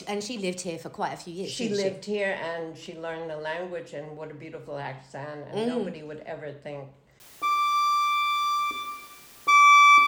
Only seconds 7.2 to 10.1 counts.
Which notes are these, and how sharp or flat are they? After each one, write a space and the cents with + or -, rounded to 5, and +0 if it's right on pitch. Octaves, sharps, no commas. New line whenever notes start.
D6 +0
D6 -20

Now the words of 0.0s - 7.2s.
and she lived here for quite a few years. she lived here and she learned the language and what a beautiful accent, and Mm. nobody would ever think.